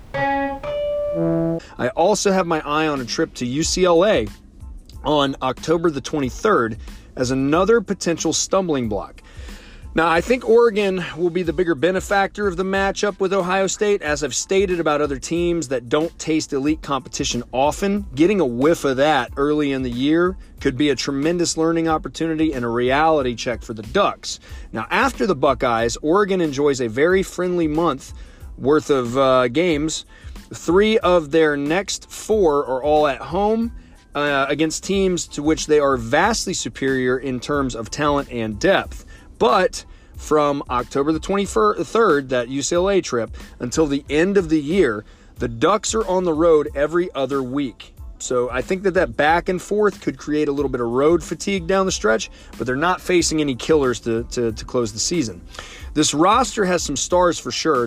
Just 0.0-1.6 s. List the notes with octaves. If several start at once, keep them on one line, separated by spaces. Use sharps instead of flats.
C#4
D5
E3